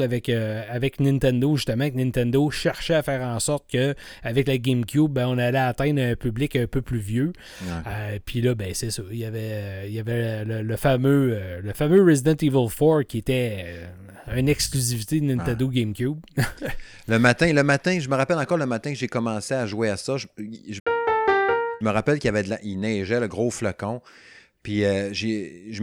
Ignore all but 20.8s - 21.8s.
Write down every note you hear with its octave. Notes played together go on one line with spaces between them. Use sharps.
A#4
A4
G4
A#4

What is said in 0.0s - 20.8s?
avec, euh, avec Nintendo, justement, que Nintendo cherchait à faire en sorte que avec la GameCube, ben, on allait atteindre un public un peu plus vieux. puis là, ben, c'est ça. Il y avait, il y avait le, fameux, le fameux Resident Evil 4 qui était une exclusivité de Nintendo ah. GameCube. le matin, le matin, je me rappelle encore le matin que j'ai commencé à jouer à ça. Je, je